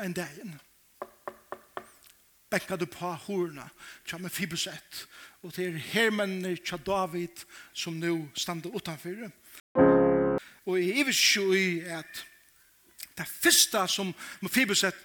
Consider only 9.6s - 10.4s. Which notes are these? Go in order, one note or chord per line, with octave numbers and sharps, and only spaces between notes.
C#2 C#3 F3 C4